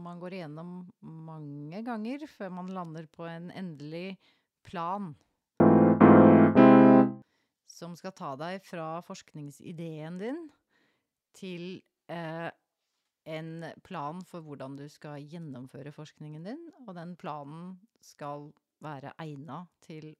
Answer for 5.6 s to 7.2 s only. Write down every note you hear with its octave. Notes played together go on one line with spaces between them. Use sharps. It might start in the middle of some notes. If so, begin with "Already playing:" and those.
Already playing: G#2 E3 A3 C4 F4
G#2 E3 A3 C4 F4
C3 G#3 C4 E4